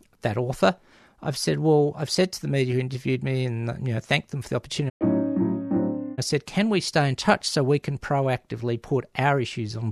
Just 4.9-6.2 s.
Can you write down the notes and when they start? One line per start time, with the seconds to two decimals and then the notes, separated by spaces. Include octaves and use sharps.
5.01 A2 F#3 C#4 D#4
5.36 A2 F#3
5.71 A2 F#3 C4 D4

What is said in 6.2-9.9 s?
I said, can we stay in touch so we can proactively put our issues on